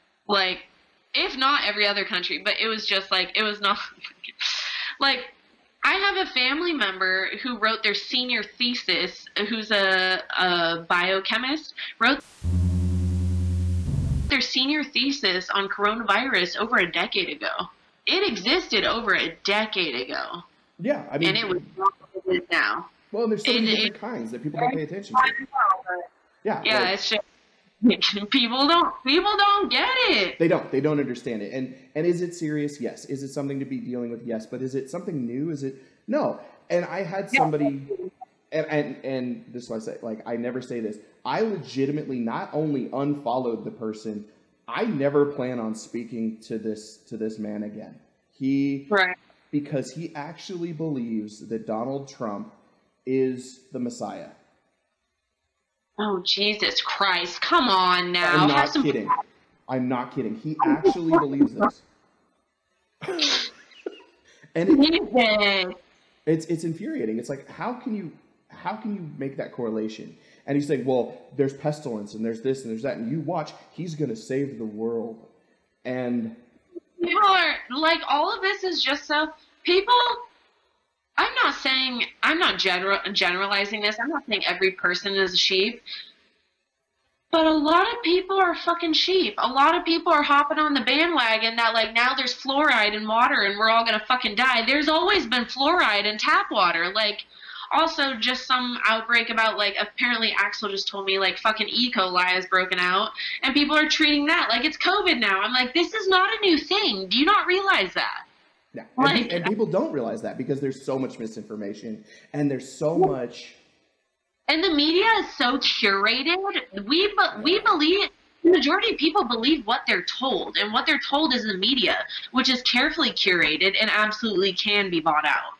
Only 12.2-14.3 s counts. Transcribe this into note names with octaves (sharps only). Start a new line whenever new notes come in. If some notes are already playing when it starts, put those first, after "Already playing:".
F2 F#3
F#1 C#2 B2